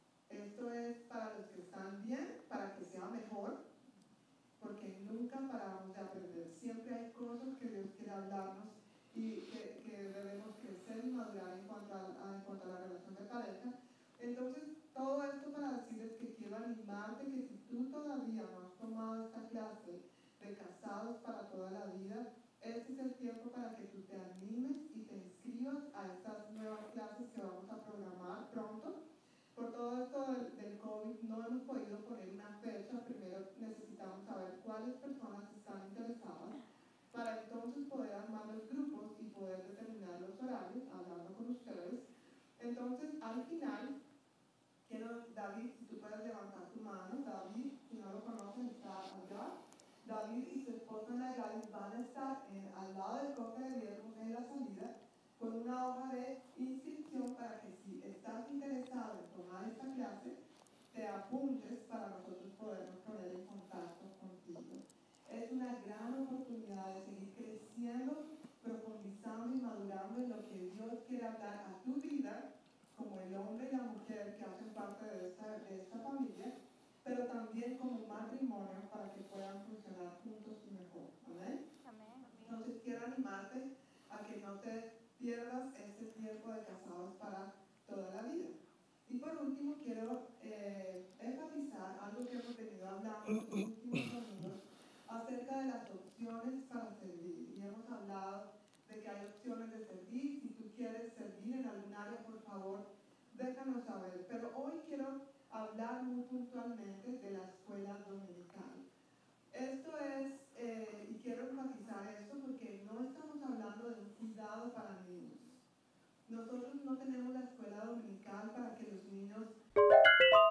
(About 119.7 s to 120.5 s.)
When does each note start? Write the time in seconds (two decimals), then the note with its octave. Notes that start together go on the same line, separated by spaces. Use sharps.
119.76 G#4 D5 C6
119.90 C#5 D#5 E5 F#5 G5
120.05 F6 F#6 G#6 C7 F#7
120.20 C5 B6 E7 F#7
120.32 E5 C6 D#6 F7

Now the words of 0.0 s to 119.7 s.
esto es para los que están bien, para que sea mejor, porque nunca paramos de aprender. Siempre hay cosas que Dios quiere hablarnos y que, que debemos crecer y madurar en cuanto a, en cuanto a la relación de pareja. Entonces, todo esto para decirles que quiero animarte que si tú todavía no has tomado esta clase de casados para toda la vida, este es el tiempo para que tú te animes y te inscribas a estas nuevas clases que vamos a programar pronto. Por todo esto del, COVID no hemos podido poner una fecha, primero necesitamos saber cuáles personas están interesadas para entonces poder armar los grupos y poder determinar los horarios, hablando con ustedes. Entonces, al final, quiero, David, si tú puedes levantar tu mano, David, si no lo conocen, está. David y su esposa Nayeli van a estar al lado del cofre de diezmos en la salida con una hoja de inscripción para que si estás interesado en tomar esta clase, te apuntes para nosotros podernos poner en contacto contigo. Es una gran oportunidad de seguir creciendo, profundizando y madurando en lo que Dios quiere hablar a tu vida, como el hombre y la mujer que hacen parte de esta, de esta familia, pero también como matrimonio para que puedan funcionar juntos mejor. Amén. Amén. Entonces quiero animarte a que no te pierdas este tiempo de casados para toda la vida. Y por último quiero eh, enfatizar algo que hemos venido hablando en los últimos domingos acerca de las opciones para servir. Y hemos hablado de que hay opciones de servir. Si tú quieres servir en algún área, por favor, déjanos saber. Pero hoy quiero hablar muy puntualmente de la escuela dominical. Esto es, eh, y quiero enfatizar esto porque no estamos hablando de un cuidado para niños. Nosotros no tenemos la escuela dominical para que los niños